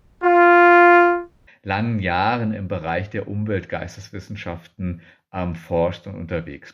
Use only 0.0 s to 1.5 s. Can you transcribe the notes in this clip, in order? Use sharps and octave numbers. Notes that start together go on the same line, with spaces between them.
F4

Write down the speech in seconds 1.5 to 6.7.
langen Jahren im Bereich der Umweltgeisteswissenschaften ähm, forscht und unterwegs